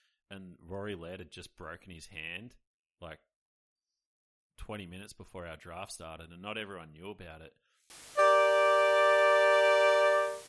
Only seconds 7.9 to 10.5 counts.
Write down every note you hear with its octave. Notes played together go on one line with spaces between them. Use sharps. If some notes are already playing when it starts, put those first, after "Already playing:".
G4 A#4 D5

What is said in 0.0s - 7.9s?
and Rory Laird had just broken his hand like 20 minutes before our draft started and not everyone knew about it.